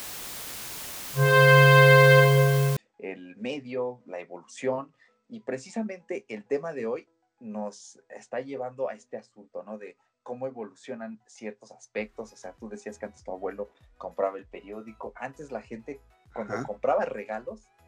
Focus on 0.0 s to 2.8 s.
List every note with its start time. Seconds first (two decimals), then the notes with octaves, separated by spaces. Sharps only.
1.16 C#3 C5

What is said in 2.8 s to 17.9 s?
el medio, la evolución y precisamente el tema de hoy nos está llevando a este asunto, ¿no? De cómo evolucionan ciertos aspectos. O sea, tú decías que antes tu abuelo compraba el periódico. Antes la gente, cuando compraba regalos,